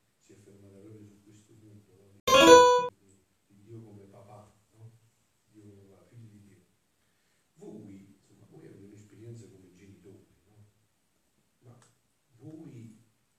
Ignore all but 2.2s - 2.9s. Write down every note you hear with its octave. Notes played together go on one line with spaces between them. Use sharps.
C5
C#4
E4
B4